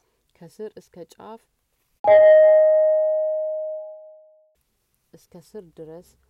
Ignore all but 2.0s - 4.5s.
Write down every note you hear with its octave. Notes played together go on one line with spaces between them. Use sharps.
D#5 G#5